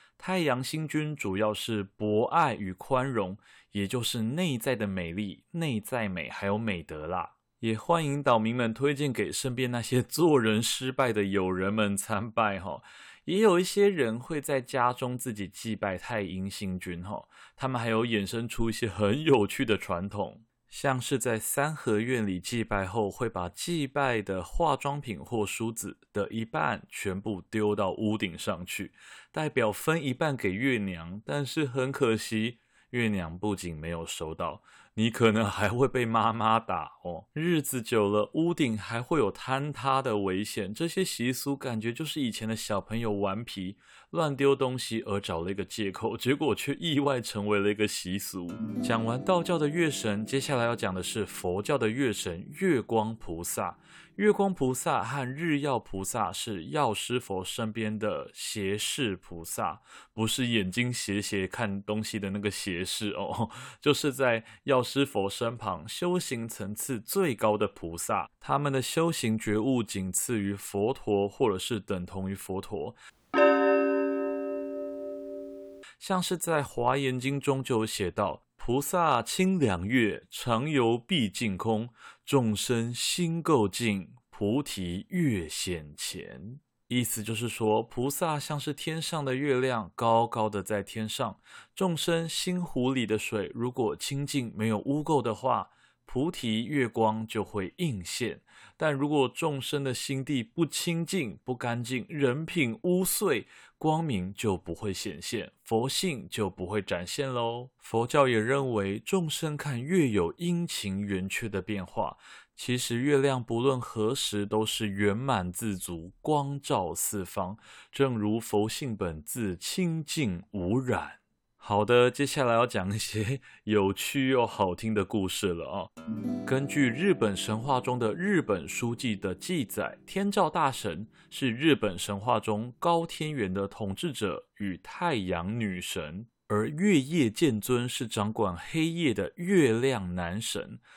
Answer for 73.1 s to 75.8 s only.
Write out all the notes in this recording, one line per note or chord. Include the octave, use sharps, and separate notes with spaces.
C#4 F4 G4 D5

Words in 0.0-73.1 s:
太阳星君主要是博爱与宽容，也就是内在的美丽、内在美还有美德啦。也欢迎岛民们推荐给身边那些做人失败的友人们参拜哈。也有一些人会在家中自己祭拜太阴星君哈。他们还有衍生出一些很有趣的传统，像是在三合院里祭拜后，会把祭拜的化妆品或梳子的一半全部丢到屋顶上去，代表分一半给月娘。但是很可惜。月娘不仅没有收到，你可能还会被妈妈打哦。日子久了，屋顶还会有坍塌的危险。这些习俗感觉就是以前的小朋友顽皮乱丢东西而找了一个借口， 结果却意外成为了一个习俗。讲完道教的月神，接下来要讲的是佛教的月神月光菩萨。月光菩萨和日曜菩萨是药师佛身边的斜视菩萨，不是眼睛斜斜看东西的那个斜视哦， 就是在药师佛身旁修行层次最高的菩萨，他们的修行觉悟仅次于佛陀，或者是等同于佛陀。